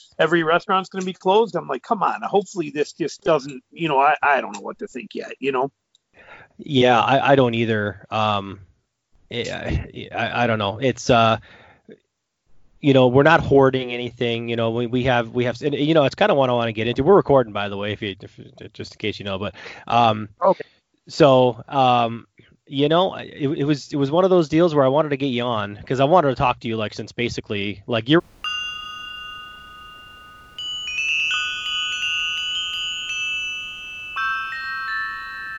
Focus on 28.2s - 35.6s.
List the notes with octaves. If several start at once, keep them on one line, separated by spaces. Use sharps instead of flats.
D#6 F#6 F7
F#7
D#7
E7
F7
F#7
D#6 F#6 G7
F#7
E7
F7
F7
F#7
G7
F#7
E7
C#6 E6 G6
A#6
A6